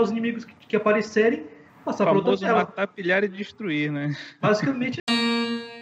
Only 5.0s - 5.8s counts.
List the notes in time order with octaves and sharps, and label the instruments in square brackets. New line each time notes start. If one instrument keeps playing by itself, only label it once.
[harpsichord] A#3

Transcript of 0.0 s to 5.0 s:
os inimigos que, que aparecerem passar por outra tela. matar, pilhar e destruir, né? Basicamente